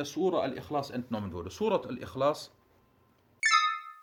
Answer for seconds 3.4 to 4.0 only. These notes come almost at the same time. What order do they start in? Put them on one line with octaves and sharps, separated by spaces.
C#7 A6 C7 E6 D#6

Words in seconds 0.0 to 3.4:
Surah Al-Ikhlas entnommen wurde. Surah Al-Ikhlas,